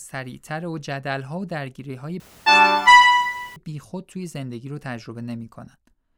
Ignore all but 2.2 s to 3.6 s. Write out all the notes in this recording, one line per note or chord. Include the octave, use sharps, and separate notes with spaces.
G3 D4 F#4 A5
B5